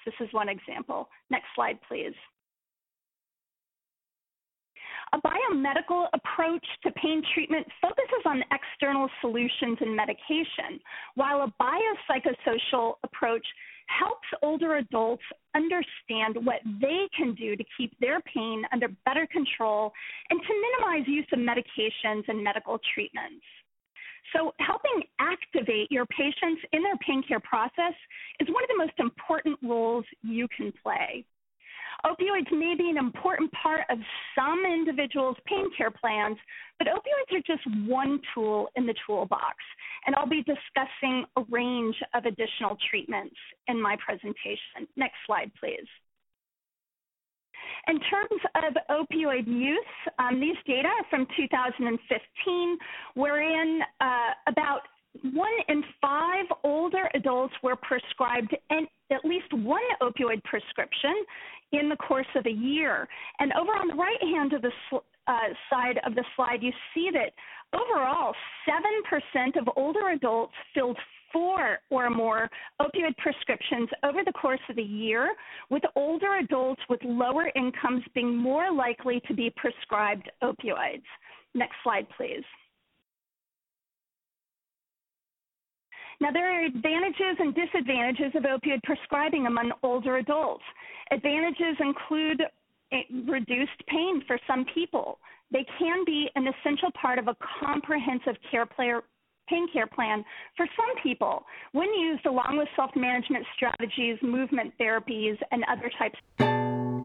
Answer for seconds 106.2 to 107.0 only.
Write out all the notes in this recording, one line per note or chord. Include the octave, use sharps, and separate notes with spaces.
B2 G#4 D5 A5